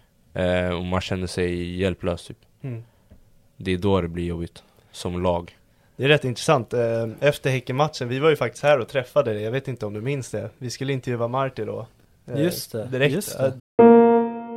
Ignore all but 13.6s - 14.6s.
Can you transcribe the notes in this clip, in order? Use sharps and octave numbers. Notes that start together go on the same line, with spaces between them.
A#3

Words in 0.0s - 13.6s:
Eh, och man känner sig hjälplös typ. Mm. Det är då det blir jobbigt, som lag. Det är rätt intressant. Eh, efter Häckenmatchen, vi var ju faktiskt här och träffade dig, jag vet inte om du minns det. Vi skulle intervjua Marti då. Eh, just det. Direkt, just det.